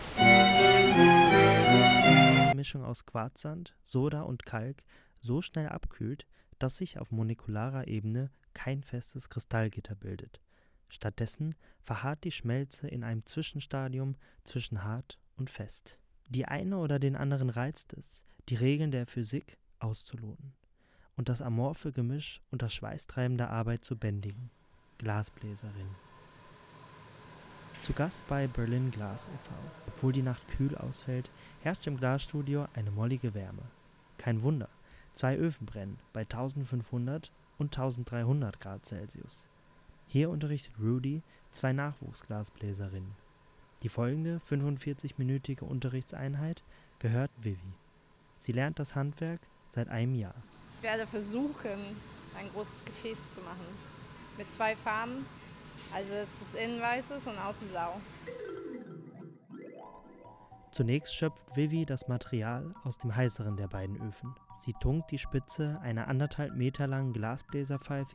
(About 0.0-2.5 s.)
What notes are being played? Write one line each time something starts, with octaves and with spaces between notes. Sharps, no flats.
A#2 G3 F#5
B2 G3 F#5
C3 F3 G#5
A2 E3 G3 G5
B2 G3 F#5
C3 D#3 G3 F5